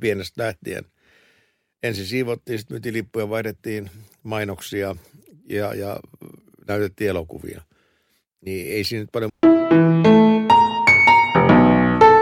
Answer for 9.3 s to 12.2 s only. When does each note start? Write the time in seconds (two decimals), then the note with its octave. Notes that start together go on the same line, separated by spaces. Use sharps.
9.43 E4
9.71 E3
10.04 A3
10.50 A#5
10.87 C#7
11.07 A#5
11.35 F1
11.49 B1
12.01 A4